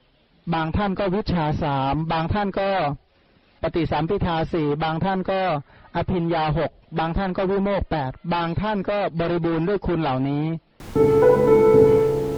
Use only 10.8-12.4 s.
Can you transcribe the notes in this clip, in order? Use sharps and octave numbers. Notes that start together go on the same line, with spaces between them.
C#3 A4
B4
C#2
A4
C#3 A4